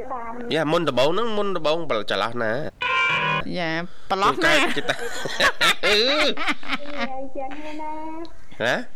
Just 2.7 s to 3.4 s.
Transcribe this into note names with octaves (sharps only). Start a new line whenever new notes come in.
B4
A#4 C5
D#3 G3 C4 B4 C#5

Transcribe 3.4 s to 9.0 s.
ចាប្រឡោះណាចិត្តតាអឺអីចឹងណាណា